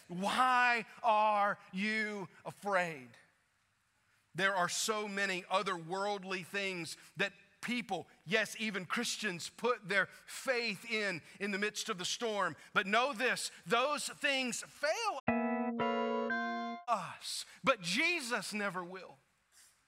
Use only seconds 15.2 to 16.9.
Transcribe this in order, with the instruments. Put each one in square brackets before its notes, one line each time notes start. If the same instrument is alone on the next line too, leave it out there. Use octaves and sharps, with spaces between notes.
[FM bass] A#3 [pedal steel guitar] B3 E5 G#5
[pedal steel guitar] A4 B4 F5 [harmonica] C#5 B5
[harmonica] F5 C6 [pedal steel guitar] G6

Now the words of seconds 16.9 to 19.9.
us, but Jesus never will.